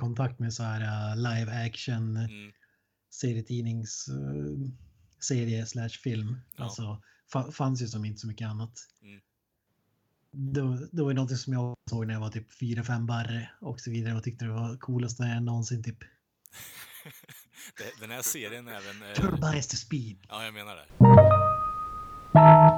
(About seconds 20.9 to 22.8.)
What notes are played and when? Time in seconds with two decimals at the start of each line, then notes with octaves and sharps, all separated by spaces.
21.01 B2 G3 A#4 A#5
21.16 G2 D#5
21.31 D#6
22.35 D#3 E5 A5 A#5 E6